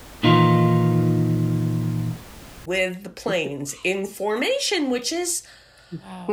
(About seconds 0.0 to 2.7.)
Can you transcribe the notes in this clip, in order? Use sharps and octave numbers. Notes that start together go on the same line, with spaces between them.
A#2 D#3 E3 D#4 F4